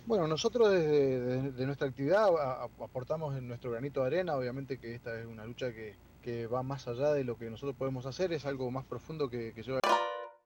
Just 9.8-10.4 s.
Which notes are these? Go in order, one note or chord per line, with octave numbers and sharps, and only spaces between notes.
F4 A#4 B4 D5